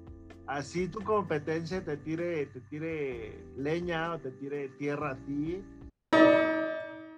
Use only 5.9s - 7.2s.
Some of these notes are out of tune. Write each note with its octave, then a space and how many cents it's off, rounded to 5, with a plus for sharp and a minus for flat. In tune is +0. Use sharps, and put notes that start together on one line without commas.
D#4 +35 D5 +0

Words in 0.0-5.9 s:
Así tu competencia te tire, te tire leña o te tire tierra a ti,